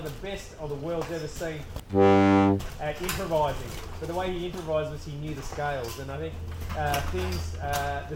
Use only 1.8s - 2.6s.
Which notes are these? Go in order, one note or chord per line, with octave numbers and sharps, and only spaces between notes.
G2